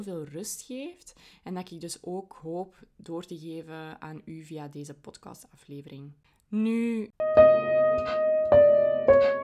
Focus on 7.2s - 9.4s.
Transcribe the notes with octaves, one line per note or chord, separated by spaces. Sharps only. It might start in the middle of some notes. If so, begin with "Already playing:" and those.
Already playing: D#5
D#5
D5
C#5